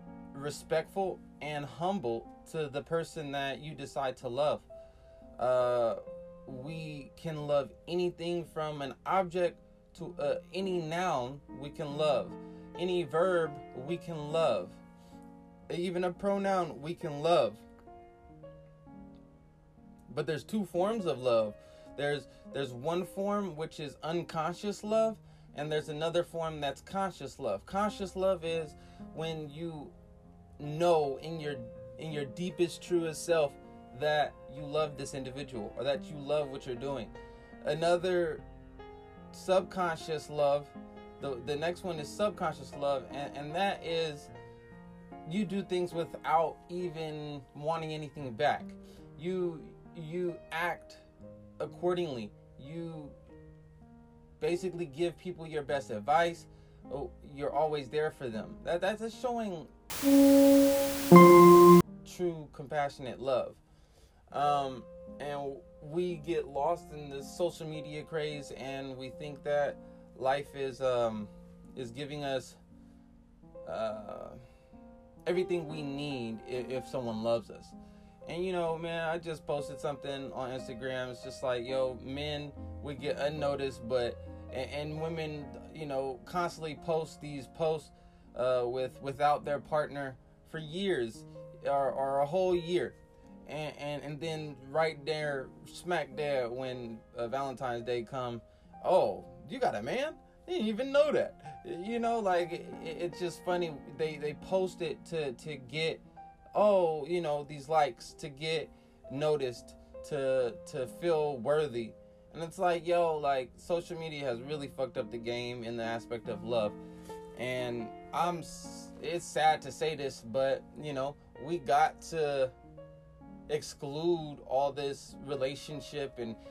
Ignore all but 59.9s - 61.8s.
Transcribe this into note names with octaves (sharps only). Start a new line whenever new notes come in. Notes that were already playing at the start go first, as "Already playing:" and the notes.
C#4
F3 F4 C6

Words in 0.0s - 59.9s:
respectful and humble to the person that you decide to love. Uh, we can love anything from an object to uh, any noun we can love, any verb we can love, even a pronoun we can love. But there's two forms of love. There's there's one form which is unconscious love, and there's another form that's conscious love. Conscious love is when you know in your in your deepest truest self that you love this individual or that you love what you're doing. Another subconscious love the the next one is subconscious love and, and that is you do things without even wanting anything back. You you act accordingly. You basically give people your best advice. Oh, you're always there for them. That that's showing